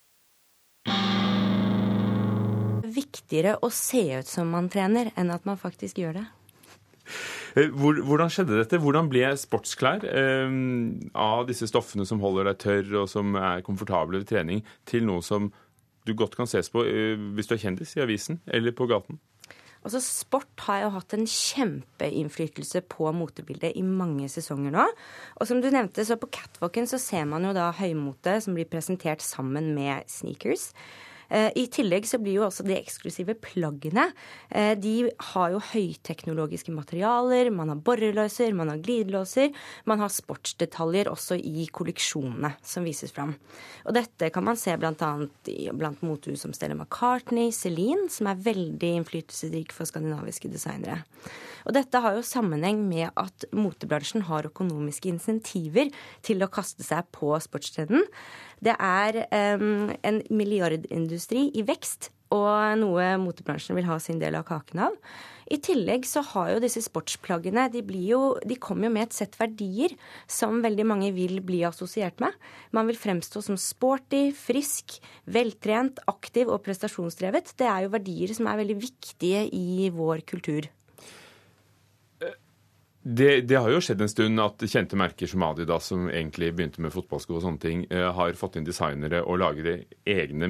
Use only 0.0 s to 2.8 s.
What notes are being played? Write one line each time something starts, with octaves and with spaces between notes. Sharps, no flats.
A2 G3 G5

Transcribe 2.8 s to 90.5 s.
er viktigere å se ut som man trener, enn at man faktisk gjør det. Eh, hvordan skjedde dette? Hvordan ble sportsklær eh, av disse stoffene som holder deg tørr og som er komfortable ved trening, til noe som du godt kan ses på eh, hvis du er kjendis i avisen eller på gaten? Altså, Sport har jo hatt en kjempeinnflytelse på motebildet i mange sesonger nå. Og som du nevnte, så på catwalken så ser man jo da høymote som blir presentert sammen med sneakers. Eh, I tillegg så blir jo også de eksklusive plaggene eh, De har jo høyteknologiske materialer. Man har borreløser, man har glidelåser. Man har sportsdetaljer også i kolleksjonene som vises fram. Og dette kan man se bl.a. blant motehus som Stella McCartney, Celine, som er veldig innflytelsesrik for skandinaviske designere. Og dette har jo sammenheng med at motebransjen har økonomiske insentiver til å kaste seg på sportstrenden. Det er um, en milliardindustri i vekst, og noe motebransjen vil ha sin del av kaken av. I tillegg så har jo disse sportsplaggene De, jo, de kommer jo med et sett verdier som veldig mange vil bli assosiert med. Man vil fremstå som sporty, frisk, veltrent, aktiv og prestasjonsdrevet. Det er jo verdier som er veldig viktige i vår kultur. Det, det, har jo skjedd en stund at kjente merker som Adidas, som egentlig begynte med fotballsko og sånne ting, eh, har fått inn designere og lager egne,